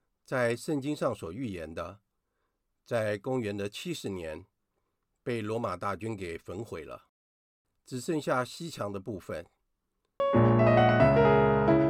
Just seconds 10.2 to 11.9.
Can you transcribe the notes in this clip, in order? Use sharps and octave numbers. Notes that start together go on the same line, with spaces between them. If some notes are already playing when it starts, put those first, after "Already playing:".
Already playing: C#5
A#1 A#2 G#3
E5
D#5
F#5
F#5
C#2 C#3 G#3 E5
A#4
G#4
C#3 E4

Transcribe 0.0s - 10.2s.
在圣经上所预言的，在公元的七十年被罗马大军给焚毁了，只剩下西墙的部分。